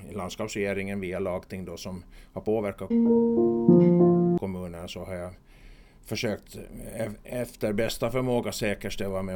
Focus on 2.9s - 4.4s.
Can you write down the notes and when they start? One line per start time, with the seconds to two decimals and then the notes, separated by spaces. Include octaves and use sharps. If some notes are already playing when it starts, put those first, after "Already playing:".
Already playing: A#3
3.05 A#4
3.37 F4
3.68 F3
4.00 F4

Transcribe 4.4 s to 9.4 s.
kommunen, så har jag försökt eh, efter bästa förmåga säkerställa mig